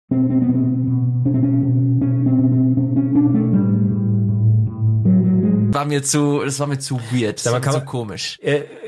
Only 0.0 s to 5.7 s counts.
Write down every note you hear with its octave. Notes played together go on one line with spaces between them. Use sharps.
B2 C4
C4
B3
B2
C4
B2
B2 C#4
C4
C#4
B2
B2 C#4
C4
B2
C4
B2 C#4
C#4
B2 D4
A3
A2 G3
A2
A2
A2
A2 F#3
F#3
A2 G#3